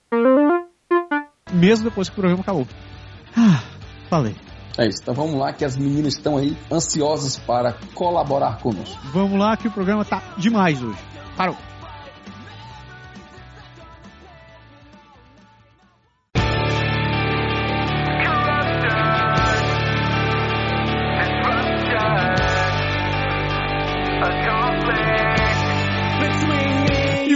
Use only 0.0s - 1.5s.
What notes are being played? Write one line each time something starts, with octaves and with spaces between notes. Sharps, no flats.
A#3
C4
D4
F4
F4
D4